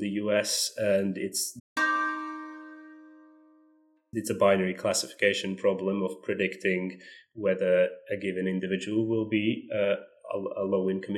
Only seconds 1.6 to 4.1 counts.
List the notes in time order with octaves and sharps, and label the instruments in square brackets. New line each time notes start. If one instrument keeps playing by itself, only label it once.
[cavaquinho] D#4 C5 A#5 D6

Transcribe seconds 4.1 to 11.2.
it's a binary classification problem of predicting whether a given individual will be uh, a, a low income